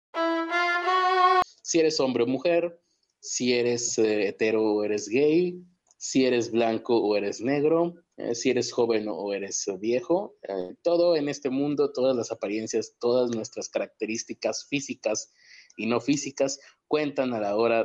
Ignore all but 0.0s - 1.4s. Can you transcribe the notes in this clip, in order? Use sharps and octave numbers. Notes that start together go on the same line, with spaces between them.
E4
F4
F#4